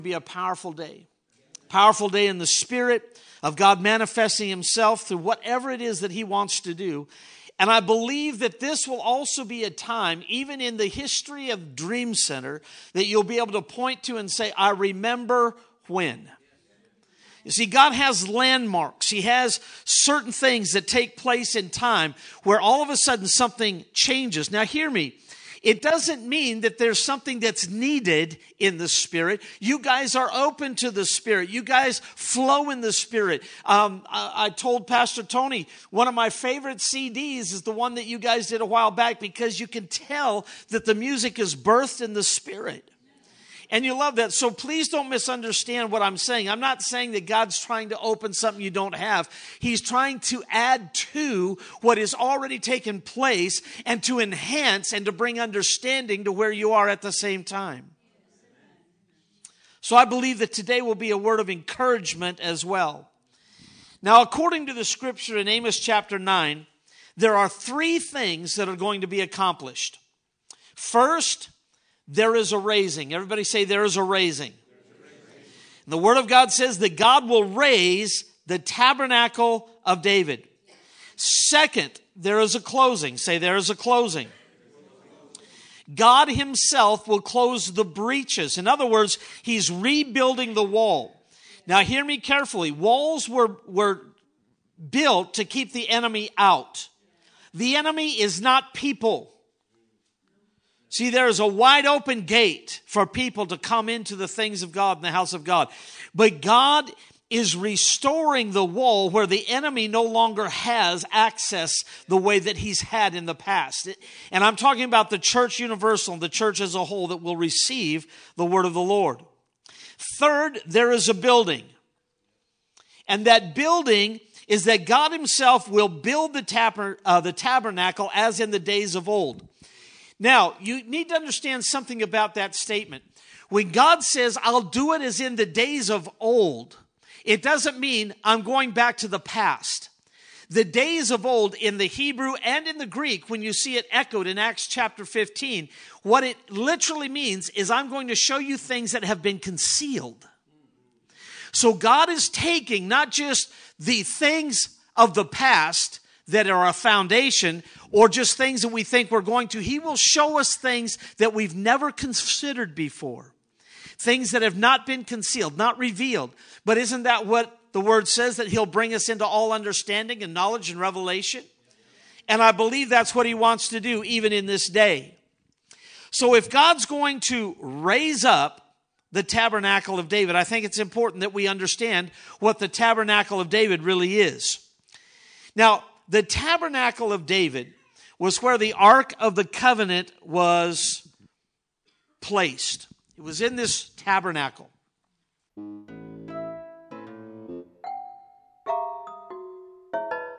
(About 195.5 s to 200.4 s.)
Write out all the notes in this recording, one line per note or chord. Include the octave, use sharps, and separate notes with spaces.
G#2
A1 B3
E4 E5
A2 C4 C#4 B4
A#2
F2
F#5 G5
G4 G#4 E5 F5 A#5 D6
D#6
F#4
E4 G#4 C#5 E5
B4 D#5 A5 B5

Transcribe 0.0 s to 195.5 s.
be a powerful day. Powerful day in the spirit of God manifesting himself through whatever it is that he wants to do. And I believe that this will also be a time, even in the history of Dream Center, that you'll be able to point to and say, I remember when. You see, God has landmarks. He has certain things that take place in time where all of a sudden something changes. Now, hear me. It doesn't mean that there's something that's needed in the Spirit. You guys are open to the Spirit. You guys flow in the Spirit. Um, I, I told Pastor Tony, one of my favorite CDs is the one that you guys did a while back because you can tell that the music is birthed in the Spirit. And you love that. So please don't misunderstand what I'm saying. I'm not saying that God's trying to open something you don't have. He's trying to add to what is already taken place and to enhance and to bring understanding to where you are at the same time. So I believe that today will be a word of encouragement as well. Now, according to the scripture in Amos chapter 9, there are three things that are going to be accomplished. First, there is a raising. Everybody say, there is a raising. The Word of God says that God will raise the tabernacle of David. Second, there is a closing. Say, there is a closing. God Himself will close the breaches. In other words, He's rebuilding the wall. Now, hear me carefully. Walls were, were built to keep the enemy out. The enemy is not people. See, there is a wide open gate for people to come into the things of God in the house of God. But God is restoring the wall where the enemy no longer has access the way that he's had in the past. And I'm talking about the church universal, the church as a whole that will receive the word of the Lord. Third, there is a building. And that building is that God himself will build the, tab- uh, the tabernacle as in the days of old. Now, you need to understand something about that statement. When God says, I'll do it as in the days of old, it doesn't mean I'm going back to the past. The days of old in the Hebrew and in the Greek, when you see it echoed in Acts chapter 15, what it literally means is I'm going to show you things that have been concealed. So God is taking not just the things of the past that are a foundation or just things that we think we're going to. He will show us things that we've never considered before. Things that have not been concealed, not revealed. But isn't that what the word says that he'll bring us into all understanding and knowledge and revelation? And I believe that's what he wants to do even in this day. So if God's going to raise up the tabernacle of David, I think it's important that we understand what the tabernacle of David really is. Now, the tabernacle of David was where the Ark of the Covenant was placed. It was in this tabernacle.